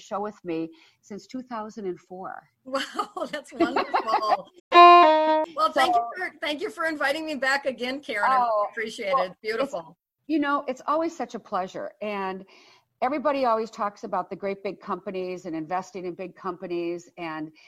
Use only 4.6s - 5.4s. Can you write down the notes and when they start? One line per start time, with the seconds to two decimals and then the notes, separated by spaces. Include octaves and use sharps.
4.72 F4
5.02 D#4